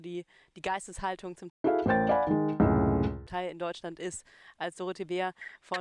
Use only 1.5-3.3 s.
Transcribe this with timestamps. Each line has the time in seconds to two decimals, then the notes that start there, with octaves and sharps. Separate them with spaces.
1.64 E4 F#4 G#4 A4 F5
1.86 A1 A#4 C5 G5 A6
2.09 D5 F5 F#5 G#5 B5
2.27 D#3 G#3
2.60 C#2 F#2 A2 C3 G#3 A3